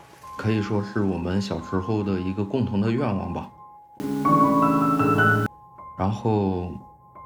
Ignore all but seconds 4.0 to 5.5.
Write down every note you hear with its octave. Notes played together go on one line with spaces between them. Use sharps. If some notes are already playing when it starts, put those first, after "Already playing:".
Already playing: D3 G#3 C#4
C#3 E3 A3 D4 C#6
C#6
B5
E6
E6
A2 G#3 D4 E6
F#6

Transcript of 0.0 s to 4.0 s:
可以说是我们小时候的一个共同的愿望吧。